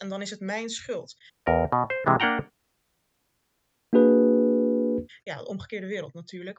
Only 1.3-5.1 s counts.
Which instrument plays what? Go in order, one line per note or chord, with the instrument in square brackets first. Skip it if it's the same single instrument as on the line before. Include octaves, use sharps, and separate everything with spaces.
[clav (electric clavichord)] E2 A#4 D#5
B2
C5
C3 E3 G#3 D4
A#3 D4 F#5 G5 A#5
[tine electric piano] A#3 D4 F#4 G#4 B4